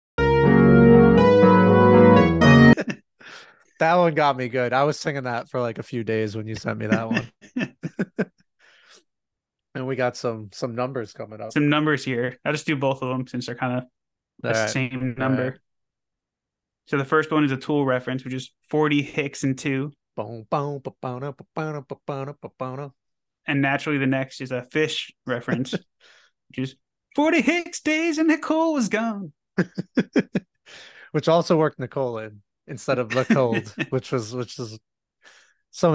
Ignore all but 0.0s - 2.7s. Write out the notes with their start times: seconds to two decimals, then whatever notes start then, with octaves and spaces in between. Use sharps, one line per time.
0.18 C#2 A#4
0.43 C#3 F#3 A#3
0.68 C#2
0.92 C#3 F#3 A#3
1.17 G#2 B4
1.42 F#3 A#3
1.67 G#2
1.92 F#3 A#3
2.16 E2 C#5
2.41 C#3 F#3 A#3 D#5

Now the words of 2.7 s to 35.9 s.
That one got me good. I was singing that for like a few days when you sent me that one. and we got some some numbers coming up. Some numbers here. I'll just do both of them since they're kind of the right. same number. So the first one is a tool reference, which is 40 Hicks and two. Boom, boom, ba-boom, ba-boom, ba-boom. And naturally the next is a Phish reference, which is 40 Hicks days and Nicole was gone. Which also worked Nicole in instead of the cold, which was which is some